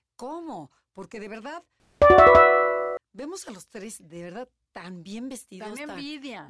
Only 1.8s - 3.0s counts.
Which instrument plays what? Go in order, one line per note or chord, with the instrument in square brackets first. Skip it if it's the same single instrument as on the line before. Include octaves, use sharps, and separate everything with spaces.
[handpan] D5
F#4
E5
B4
E5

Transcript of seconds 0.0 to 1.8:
¿cómo? Porque de verdad,